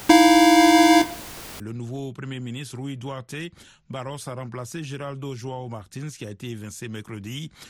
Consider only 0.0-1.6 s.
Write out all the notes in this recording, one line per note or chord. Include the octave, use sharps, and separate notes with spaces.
D#4 E4 F5